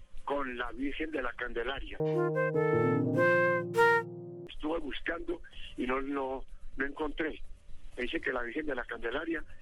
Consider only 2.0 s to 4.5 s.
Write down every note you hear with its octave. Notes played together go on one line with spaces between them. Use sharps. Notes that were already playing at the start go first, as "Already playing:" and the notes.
Already playing: D#3
F4
C5
D#3 A4
A#2
C3
D3
D#3
F3 C5
A#4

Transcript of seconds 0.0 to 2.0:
con la Virgen de la Candelaria.